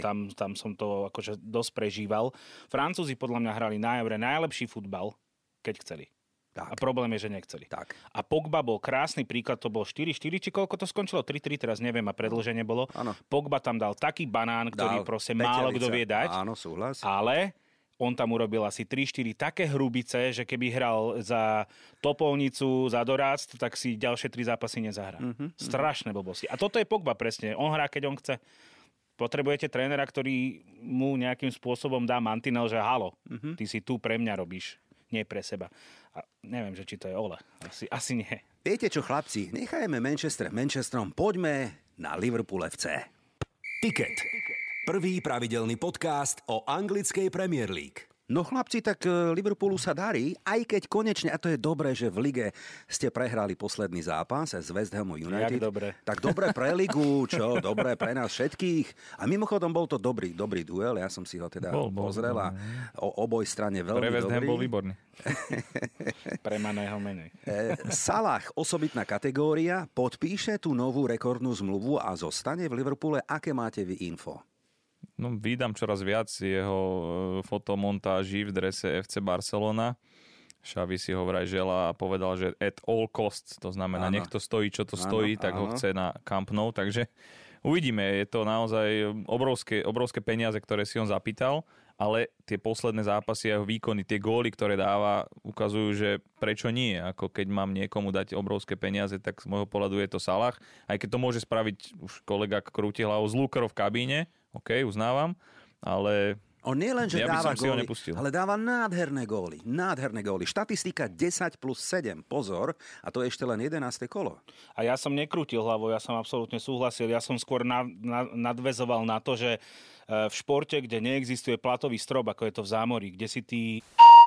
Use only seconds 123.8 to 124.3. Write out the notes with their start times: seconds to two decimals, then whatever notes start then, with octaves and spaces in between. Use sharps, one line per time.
123.99 A#5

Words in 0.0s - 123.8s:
tam, tam som to akože dosť prežíval. Francúzi podľa mňa hrali na Eure najlepší futbal, keď chceli. Tak. A problém je, že nechceli. Tak. A Pogba bol krásny príklad, to bol 4-4, či koľko to skončilo? 3-3, teraz neviem a predlženie bolo. Áno. Pogba tam dal taký banán, ktorý Dal. proste Petelica. málo kto vie dať. Áno, súhlas. Ale on tam urobil asi 3-4 také hrubice, že keby hral za Topolnicu, za Doráctv, tak si ďalšie tri zápasy nezahrá. Mm-hmm. Strašné blbosti. A toto je Pogba presne. On hrá, keď on chce. potrebujete trénera, ktorý mu nejakým spôsobom dá mantinel, že halo, uh-huh. ty si tu pre mňa robíš, nie pre seba. A neviem, že či to je Ole. Asi, asi nie. Viete čo, chlapci, nechajme Manchester Manchesterom, poďme na Liverpool FC. Ticket. Prvý pravidelný podcast o anglickej Premier League. No chlapci, tak e, Liverpoolu sa darí, aj keď konečne, a to je dobré, že v lige ste prehrali posledný zápas s West Hamu United. Jak dobre. Tak dobre pre ligu, čo? Dobre pre nás všetkých. A mimochodom bol to dobrý, dobrý duel, ja som si ho teda bol, bol, pozrel a o oboj strane veľmi pre West Ham bol výborný. Premaného menej. E, Salah, osobitná kategória, podpíše tú novú rekordnú zmluvu a zostane v Liverpoole. Aké máte vy info? No, vydám čoraz viac jeho e, fotomontáží v drese FC Barcelona. Xavi si ho vraj žela a povedal, že at all costs, to znamená, ano. nech to stojí, čo to ano, stojí, tak ano. ho chce na Camp Nou, takže uvidíme, je to naozaj obrovské, obrovské peniaze, ktoré si on zapýtal, ale tie posledné zápasy a jeho výkony, tie góly, ktoré dáva, ukazujú, že prečo nie, ako keď mám niekomu dať obrovské peniaze, tak z môjho pohľadu je to Salah, aj keď to môže spraviť už kolega krúti hlavu z Lukerov v kabíne, OK, uznávam, ale on nie len, že ja dáva góly, ale dáva nádherné góly. Nádherné góly. Štatistika 10 plus 7. Pozor. A to je ešte len 11. kolo. A ja som nekrútil hlavou, ja som absolútne súhlasil. Ja som skôr na, na, nadvezoval na to, že e, v športe, kde neexistuje platový strop, ako je to v zámorí, kde si tí,